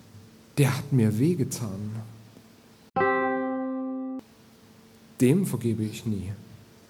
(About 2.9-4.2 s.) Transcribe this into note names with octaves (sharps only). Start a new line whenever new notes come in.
C4 G4